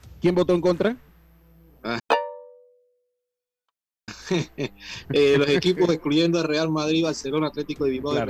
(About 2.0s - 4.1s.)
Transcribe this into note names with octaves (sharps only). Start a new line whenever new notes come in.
B4 D5 A#5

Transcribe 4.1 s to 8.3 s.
Eh, los equipos, excluyendo a Real Madrid, Barcelona, Atlético de Bilbao Claro.